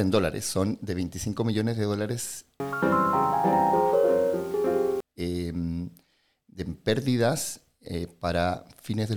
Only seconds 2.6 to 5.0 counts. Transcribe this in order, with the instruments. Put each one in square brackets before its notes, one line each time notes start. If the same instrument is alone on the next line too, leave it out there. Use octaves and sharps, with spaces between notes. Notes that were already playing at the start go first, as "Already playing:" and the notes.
Already playing: [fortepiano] C#3
[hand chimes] C#6 F6
[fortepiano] E3 G3 C4
[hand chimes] C6 E6
[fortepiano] C#3 [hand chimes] G5 A#5
[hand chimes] F5 G#5
[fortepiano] E3 G3 C4
[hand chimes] G5 A#5
[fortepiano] F3 [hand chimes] G#4 C5
[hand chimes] A#4 C#5
[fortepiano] C4 F4
[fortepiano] F3 [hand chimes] G4
[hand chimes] G#4
[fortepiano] C4 F4
[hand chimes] G4